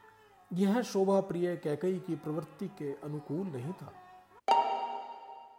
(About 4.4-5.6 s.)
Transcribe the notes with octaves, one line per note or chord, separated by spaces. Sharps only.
G5 A#5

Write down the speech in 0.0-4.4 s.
यह शोभा प्रिय कैकई की प्रवृत्ति के अनुकूल नहीं था।